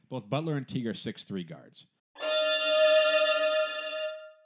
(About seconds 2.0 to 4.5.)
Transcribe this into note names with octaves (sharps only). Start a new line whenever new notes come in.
D#5 F6 A6